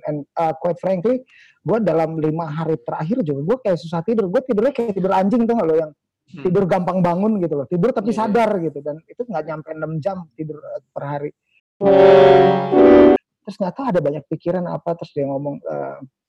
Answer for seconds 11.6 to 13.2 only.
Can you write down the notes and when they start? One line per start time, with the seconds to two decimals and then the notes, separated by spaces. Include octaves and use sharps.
11.82 C#3 F#3 G3
12.73 A#3 B3 D4 E4 F#4 G4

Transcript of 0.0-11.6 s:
And uh, quite frankly, gue dalam lima hari terakhir juga gue kayak susah tidur. Gue tidurnya kayak tidur anjing tuh lo yang Hmm. tidur gampang bangun gitu loh. Tidur tapi Iya. sadar gitu dan itu nggak nyampe 6 jam tidur uh, per hari.